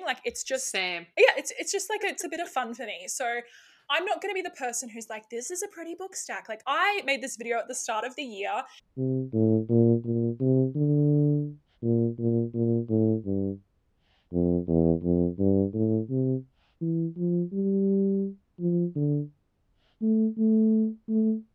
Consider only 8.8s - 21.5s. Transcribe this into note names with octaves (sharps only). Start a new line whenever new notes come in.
C3
A2
A#2
A#2
C3
D3
A#2
A#2
A#2
A2
G2
F2
E2
F2
G2
A2
C3
E3
F3
G3
F3
D3
A3
A3
A3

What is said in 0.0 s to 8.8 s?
Like, it's just same. Yeah, it's it's just like it's a bit of fun for me. So I'm not going to be the person who's like, this is a pretty book stack. Like, I made this video at the start of the year,